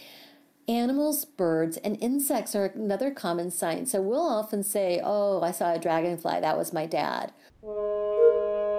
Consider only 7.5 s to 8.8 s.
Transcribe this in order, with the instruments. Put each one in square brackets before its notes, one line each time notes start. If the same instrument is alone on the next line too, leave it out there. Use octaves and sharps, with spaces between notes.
[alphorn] G#3
[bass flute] A#4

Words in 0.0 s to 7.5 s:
Animals, birds, and insects are another common sign. So we'll often say, "Oh, I saw a dragonfly. That was my dad."